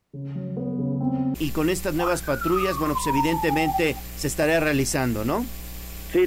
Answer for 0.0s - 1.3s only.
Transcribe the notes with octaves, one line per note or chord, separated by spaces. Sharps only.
C#3
F#3
B3
C#3
C4